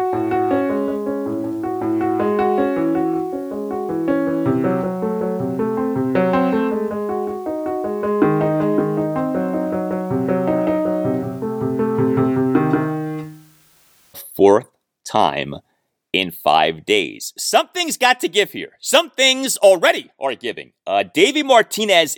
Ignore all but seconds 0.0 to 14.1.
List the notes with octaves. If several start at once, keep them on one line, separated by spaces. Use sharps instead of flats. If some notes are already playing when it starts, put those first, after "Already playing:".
Already playing: F#4
A2
F#4
C#4
G#3
G#3
C#4
A2
A2
F#4
A2
F#4
G#3
F#4
C#4
E3
F#4
F#4
C#4
G#3
F#4
E3
C#4
E3
C3
F#3
F#3
A3
F#3
C3
A3
C4
C3
F#3
C4
A3
G#3
G#3
F#4
F#4
D#4
F#4
G#3
G#3
D#3
D#4
G#3
D#3
D#4
C4
F#3
D#4
F#3
F#3
C3
F#3
D#4
D#4
F#3
C3
C3
A3
C3
A3
C3
C3
C3
D#3
D#3